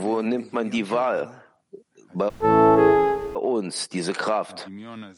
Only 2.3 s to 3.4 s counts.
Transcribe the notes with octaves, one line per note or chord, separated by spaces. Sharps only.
A2 E3 A3 C#4 A4
G#4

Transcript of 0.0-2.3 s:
Wo nimmt man die wahr? Bei